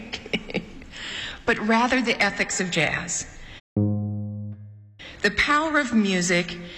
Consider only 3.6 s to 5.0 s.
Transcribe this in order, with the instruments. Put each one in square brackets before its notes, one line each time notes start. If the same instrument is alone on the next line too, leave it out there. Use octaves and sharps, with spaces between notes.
[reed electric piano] G#2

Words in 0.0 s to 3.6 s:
but rather the ethics of jazz,